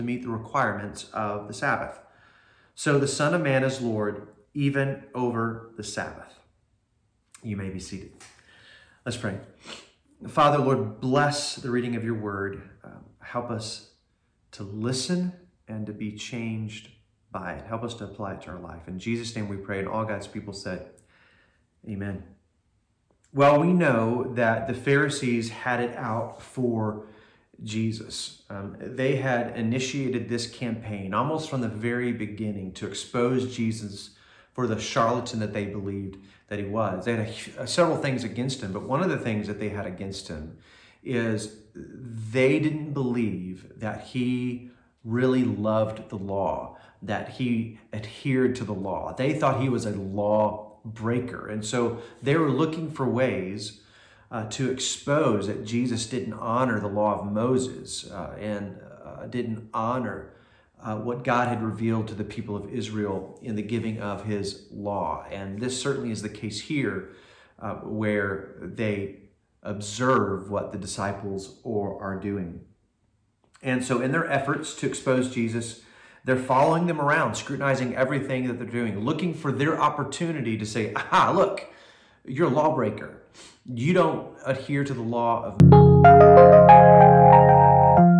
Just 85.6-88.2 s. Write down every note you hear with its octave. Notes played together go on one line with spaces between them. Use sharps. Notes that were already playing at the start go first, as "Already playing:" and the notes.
Already playing: F2 C#3 F3
G#4
F5
D#5
C5
D#5
G#5
G5
A#5
G5
F3 F5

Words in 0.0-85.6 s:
meet the requirements of the Sabbath. So the Son of Man is Lord even over the Sabbath. You may be seated. Let's pray. Father, Lord, bless the reading of your word. Um, help us to listen and to be changed by it. Help us to apply it to our life. In Jesus' name we pray, and all God's people said, Amen. Well, we know that the Pharisees had it out for Jesus. Um, they had initiated this campaign almost from the very beginning to expose Jesus for the charlatan that they believed that he was. They had a, several things against him, but one of the things that they had against him is they didn't believe that he really loved the law, that he adhered to the law. They thought he was a law breaker. And so they were looking for ways uh, to expose that Jesus didn't honor the law of Moses uh, and uh, didn't honor uh, what God had revealed to the people of Israel in the giving of his law. And this certainly is the case here, uh, where they observe what the disciples are, are doing. And so, in their efforts to expose Jesus, they're following them around, scrutinizing everything that they're doing, looking for their opportunity to say, aha, look, you're a lawbreaker. You don't adhere to the law of